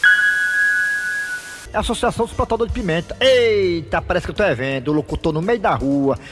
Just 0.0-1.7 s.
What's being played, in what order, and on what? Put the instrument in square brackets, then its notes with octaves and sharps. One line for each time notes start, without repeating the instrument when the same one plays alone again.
[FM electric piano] F#6 G#6